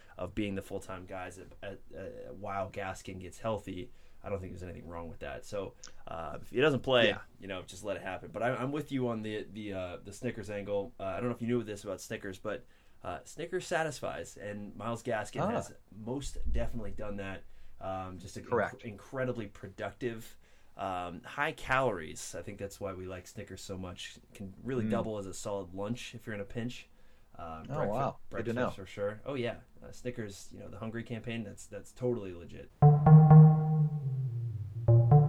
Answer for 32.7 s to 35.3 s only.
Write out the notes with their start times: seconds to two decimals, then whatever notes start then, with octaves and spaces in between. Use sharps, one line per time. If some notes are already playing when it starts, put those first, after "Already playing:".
32.82 D3
33.06 D#3
33.31 D#3
33.79 D3
34.03 C3
34.28 A#2
34.51 G2
34.75 A#2
34.88 A#2
35.11 D3